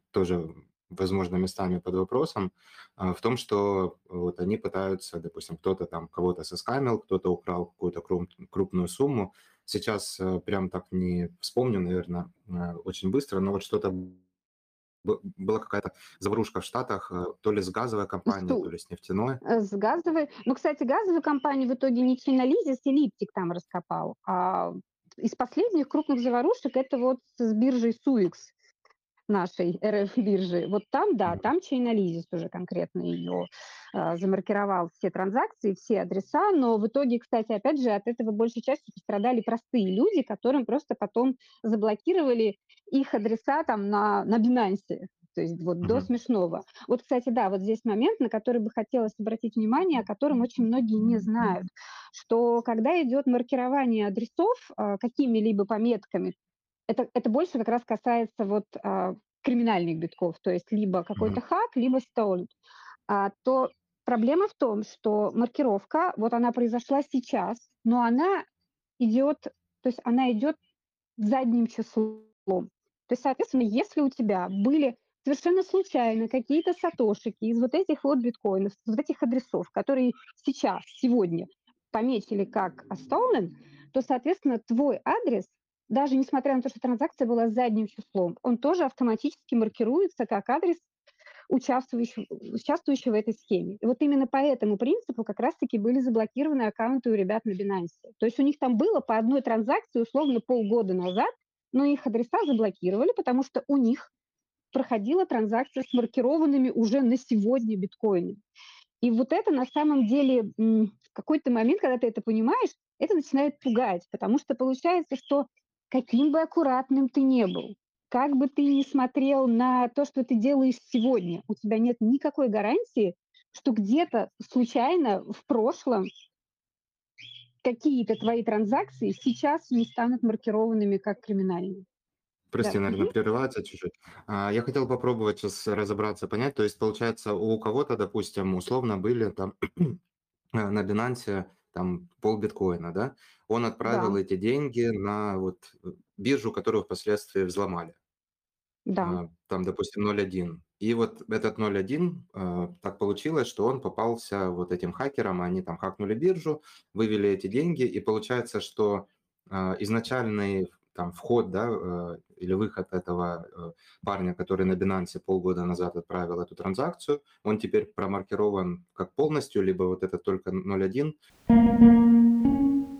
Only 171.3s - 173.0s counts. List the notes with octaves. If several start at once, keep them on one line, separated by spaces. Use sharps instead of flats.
A#3
A#3
A#3
C#4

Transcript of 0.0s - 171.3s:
тоже, возможно, местами под вопросом, а, в том, что вот они пытаются, допустим, кто-то там кого-то соскамил, кто-то украл какую-то крупную сумму. Сейчас э, прям так не вспомню, наверное, э, очень быстро, но вот что-то была какая-то заварушка в Штатах, э, то ли с газовой компанией, то ли с нефтяной. Э, с газовой. Ну, кстати, газовую компанию в итоге не Чинализис и Липтик там раскопал, а из последних крупных заварушек это вот с биржей Суикс нашей РФ-биржи. Вот там, да, там Chainalysis уже конкретно ее э, замаркировал все транзакции, все адреса, но в итоге, кстати, опять же, от этого большей частью пострадали простые люди, которым просто потом заблокировали их адреса там на, на Binance. То есть вот uh-huh. до смешного. Вот, кстати, да, вот здесь момент, на который бы хотелось обратить внимание, о котором очень многие не знают, что когда идет маркирование адресов э, какими-либо пометками, это, это больше как раз касается вот э, криминальных битков, то есть либо какой-то uh-huh. хак, либо stolen. А, то проблема в том, что маркировка, вот она произошла сейчас, но она идет, то есть она идет задним числом. То есть, соответственно, если у тебя были совершенно случайно какие-то сатошики из вот этих вот биткоинов, из вот этих адресов, которые сейчас, сегодня пометили как stolen, то, соответственно, твой адрес, даже несмотря на то, что транзакция была задним числом, он тоже автоматически маркируется как адрес участвующего, участвующего в этой схеме. И вот именно по этому принципу как раз-таки были заблокированы аккаунты у ребят на Binance. То есть у них там было по одной транзакции условно полгода назад но их адреса заблокировали, потому что у них проходила транзакция с маркированными уже на сегодня биткоинами. И вот это на самом деле в какой-то момент, когда ты это понимаешь, это начинает пугать, потому что получается, что каким бы аккуратным ты не был, как бы ты ни смотрел на то, что ты делаешь сегодня, у тебя нет никакой гарантии, что где-то случайно в прошлом какие-то твои транзакции сейчас не станут маркированными как криминальные. Прости, да. наверное, прерываться чуть-чуть. А, я хотел попробовать сейчас разобраться, понять. То есть, получается, у кого-то, допустим, условно были там на Binance там пол биткоина, да? Он отправил да. эти деньги на вот биржу, которую впоследствии взломали. Да. А, там, допустим, 0.1. И вот этот 0.1, э, так получилось, что он попался вот этим хакерам, они там хакнули биржу, вывели эти деньги, и получается, что э, изначальный там вход, да, э, или выход этого э, парня, который на Binance полгода назад отправил эту транзакцию, он теперь промаркирован как полностью, либо вот это только 0.1,